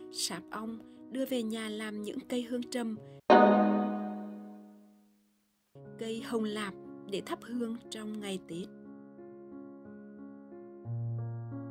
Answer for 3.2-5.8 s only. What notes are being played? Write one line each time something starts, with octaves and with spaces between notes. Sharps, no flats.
G#3 B3 D#4